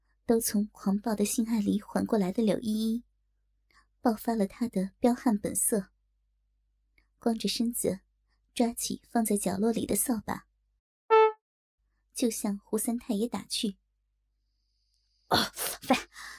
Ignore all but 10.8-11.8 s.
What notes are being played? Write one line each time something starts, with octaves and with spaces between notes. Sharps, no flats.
A4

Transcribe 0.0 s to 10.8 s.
都从狂暴的性爱里缓过来的柳依依，爆发了她的彪悍本色，光着身子，抓起放在角落里的扫把，